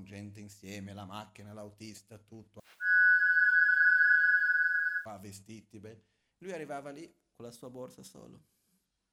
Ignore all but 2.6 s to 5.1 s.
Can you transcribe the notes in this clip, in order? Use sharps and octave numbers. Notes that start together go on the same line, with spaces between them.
F#6 G#6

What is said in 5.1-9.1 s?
ah, vestiti, beh. Lui arrivava lì, con la sua borsa solo.